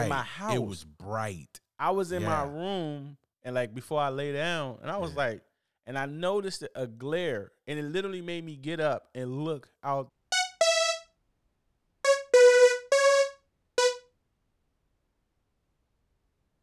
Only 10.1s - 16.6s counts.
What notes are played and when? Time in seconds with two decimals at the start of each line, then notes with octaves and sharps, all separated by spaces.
10.32 F#5
10.61 E5
12.04 C#5
12.34 B4
12.63 B4
12.92 C#5
13.78 B4